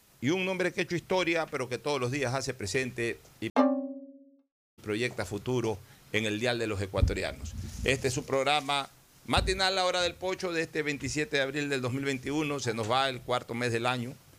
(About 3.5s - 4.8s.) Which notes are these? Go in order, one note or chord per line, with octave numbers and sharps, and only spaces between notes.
C4 C#4 D5